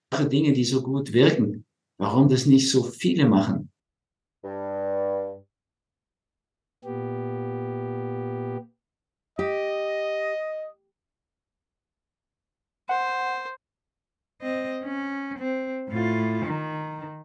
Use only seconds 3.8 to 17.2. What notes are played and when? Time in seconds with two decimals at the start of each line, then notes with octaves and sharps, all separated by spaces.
4.45 G2
6.85 A#2 B3 G4
9.39 G4 D#5
12.89 C5 F#5
14.42 C4 D#5
14.84 C#4
15.39 C4
15.89 A2 F4
16.46 D#3